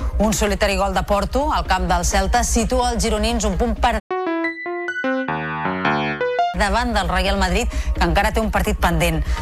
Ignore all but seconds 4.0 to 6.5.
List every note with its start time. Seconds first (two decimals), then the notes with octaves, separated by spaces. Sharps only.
4.11 F#4
4.26 E4
4.44 B6
4.66 F4
4.88 F#6
5.04 C4
5.28 D#2
5.65 F#2
5.85 D2
6.21 B4
6.39 F5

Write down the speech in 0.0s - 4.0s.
Un solitari gol de Porto al camp del Celta situa els gironins un punt per